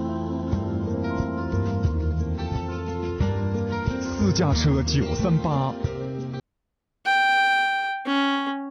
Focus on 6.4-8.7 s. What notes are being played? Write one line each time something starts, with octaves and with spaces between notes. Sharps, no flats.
G5
C#4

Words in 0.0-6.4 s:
私家车九三八，